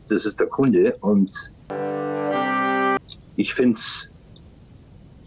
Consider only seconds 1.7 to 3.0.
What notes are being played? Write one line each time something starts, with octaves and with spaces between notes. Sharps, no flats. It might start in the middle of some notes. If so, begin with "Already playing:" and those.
Already playing: G2 D3 G3
C3 G3 G4